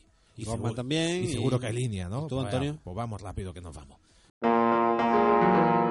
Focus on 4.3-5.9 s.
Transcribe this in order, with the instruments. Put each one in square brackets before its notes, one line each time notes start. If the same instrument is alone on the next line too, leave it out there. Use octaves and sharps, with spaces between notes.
[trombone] A#2 [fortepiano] A#3
[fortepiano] A#3
[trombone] A#2 [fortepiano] A#3
[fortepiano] G#3
G#3
F#3
E3